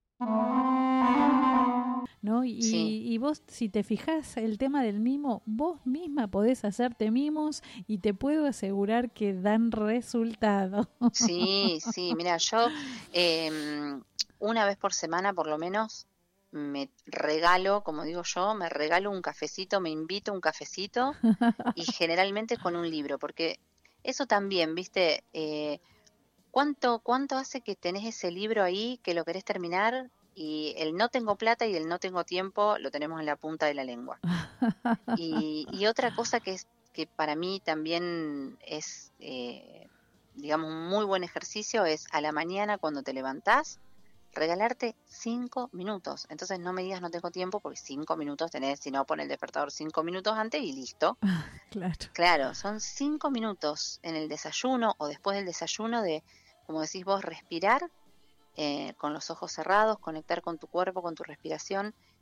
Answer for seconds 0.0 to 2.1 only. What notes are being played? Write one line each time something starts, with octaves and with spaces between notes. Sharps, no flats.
B3
A3
B3
C4
C4
B3
D4
C4
C4
B3
C4
B3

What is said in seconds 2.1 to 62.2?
¿no? Y, y vos, si te fijas el tema del mimo, vos misma podés hacerte mimos y te puedo asegurar que dan resultado. Sí, sí, mira, yo em, una vez por semana por lo menos me regalo, como digo yo, me regalo un cafecito, me invito a un cafecito y generalmente con un libro, porque eso también, viste, eh, ¿cuánto, ¿cuánto hace que tenés ese libro ahí, que lo querés terminar y el no tengo plata y el no tengo tiempo lo tenemos en la punta de la lengua. y, otra cosa que, es, que para mí también es, eh, digamos, un muy buen ejercicio es a la mañana cuando te levantás, regalarte cinco minutos. Entonces no me digas no tengo tiempo porque cinco minutos tenés, si no pon el despertador cinco minutos antes y listo. claro. Claro, son cinco minutos en el desayuno o después del desayuno de, como decís vos, respirar eh, con los ojos cerrados, conectar con tu cuerpo, con tu respiración.